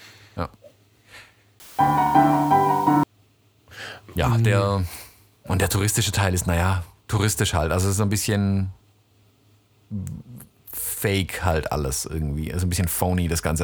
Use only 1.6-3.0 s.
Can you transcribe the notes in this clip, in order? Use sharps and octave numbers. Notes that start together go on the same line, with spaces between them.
D2 G5 B5
F#5 A#5
D3 E5 G5
F#5 A#5
G2 G5 B5
F#5 A#5
D3 F#5 A#5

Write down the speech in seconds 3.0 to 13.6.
Ja, der und der touristische Teil ist, naja, touristisch halt. Also es ist so ein bisschen fake halt alles irgendwie. Also ein bisschen phony das Ganze.